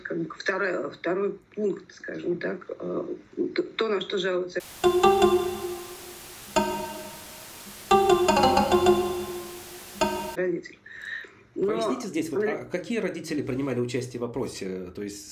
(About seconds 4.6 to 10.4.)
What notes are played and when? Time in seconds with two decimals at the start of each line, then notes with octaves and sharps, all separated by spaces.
4.84 F4
5.04 G4
5.22 F4
6.56 D#4
7.91 G4
8.10 F4
8.29 D#4
8.37 C#4
8.43 C4
8.57 C#4
8.72 F4
8.86 F4
10.01 D#4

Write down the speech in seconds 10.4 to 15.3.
родители. Но... Поясните здесь, вот, а какие родители принимали участие в опросе, то есть